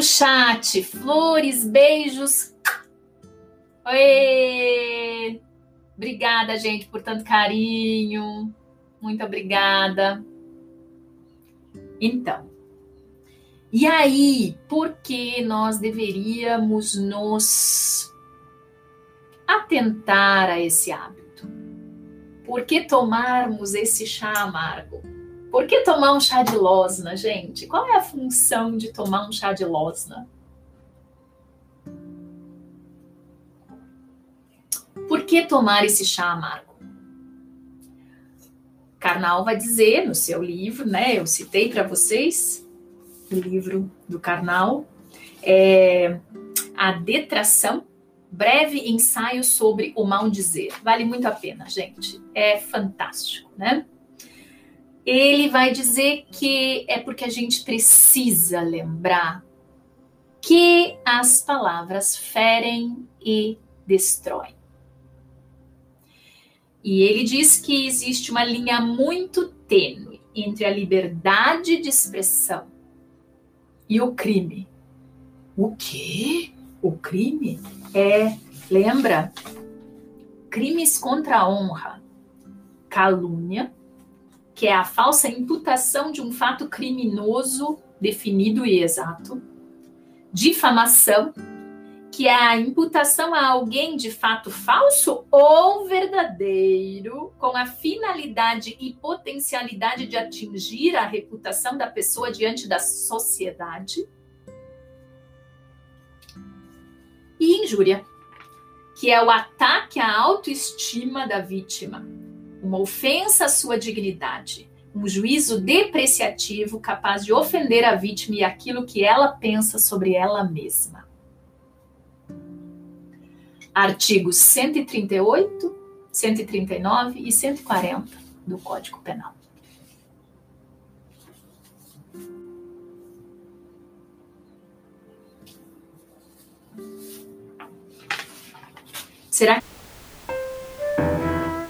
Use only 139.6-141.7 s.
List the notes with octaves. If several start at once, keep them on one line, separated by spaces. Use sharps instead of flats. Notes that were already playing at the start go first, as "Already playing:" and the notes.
C5
D5
F1 E2 D#3
E4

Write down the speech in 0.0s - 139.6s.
chat. Flores, beijos. Oi! Obrigada, gente, por tanto carinho. Muito obrigada. Então, e aí, por que nós deveríamos nos atentar a esse hábito? Por que tomarmos esse chá amargo? Por que tomar um chá de losna, gente? Qual é a função de tomar um chá de losna? Por que tomar esse chá amargo? Karnal vai dizer no seu livro, né? Eu citei para vocês o livro do Karnal, é a detração, breve ensaio sobre o mal dizer. Vale muito a pena, gente. É fantástico, né? ele vai dizer que é porque a gente precisa lembrar que as palavras ferem e destroem. E ele diz que existe uma linha muito tênue entre a liberdade de expressão e o crime. O quê? O crime é, lembra? Crimes contra a honra, calúnia, que é a falsa imputação de um fato criminoso definido e exato, difamação, que é a imputação a alguém de fato falso ou verdadeiro, com a finalidade e potencialidade de atingir a reputação da pessoa diante da sociedade. E injúria, que é o ataque à autoestima da vítima, uma ofensa à sua dignidade, um juízo depreciativo capaz de ofender a vítima e aquilo que ela pensa sobre ela mesma. Artigos 138, 139 e 140 do Código Penal. Será